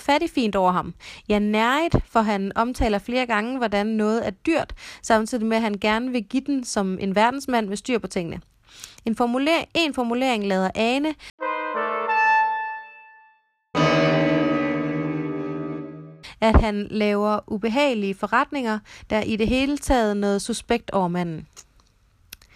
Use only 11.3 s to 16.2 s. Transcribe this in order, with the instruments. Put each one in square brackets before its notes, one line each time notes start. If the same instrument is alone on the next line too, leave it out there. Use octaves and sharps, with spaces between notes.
[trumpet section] D#4 B4 C5
A3 A4 A#4 D5
A5
[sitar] D#2 D3 B3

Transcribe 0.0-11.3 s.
fattigfint over ham. Ja, nærigt, for han omtaler flere gange, hvordan noget er dyrt, samtidig med, at han gerne vil give den som en verdensmand med styr på tingene. En, formuler- en formulering lader ane,